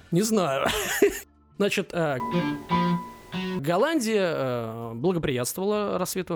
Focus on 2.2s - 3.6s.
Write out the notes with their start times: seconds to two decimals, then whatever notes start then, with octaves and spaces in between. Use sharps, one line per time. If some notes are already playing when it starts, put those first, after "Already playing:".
Already playing: B5
2.33 F3
2.39 D3
2.71 F3 B5
3.34 F#3